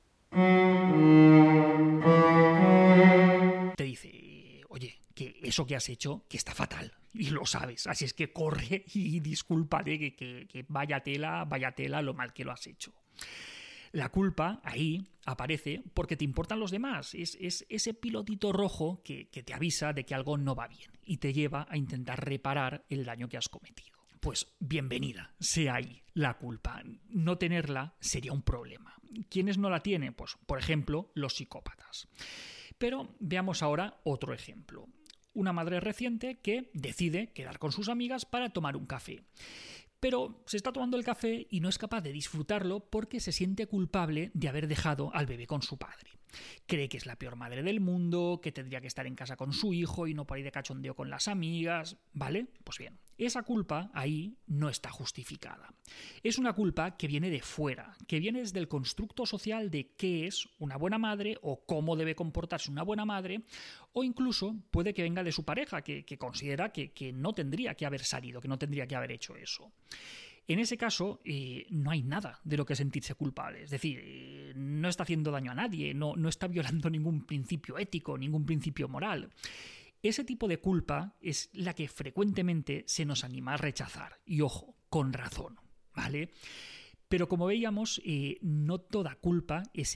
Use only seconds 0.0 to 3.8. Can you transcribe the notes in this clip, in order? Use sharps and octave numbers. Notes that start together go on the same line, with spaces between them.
F#3
D#3
E3
F#3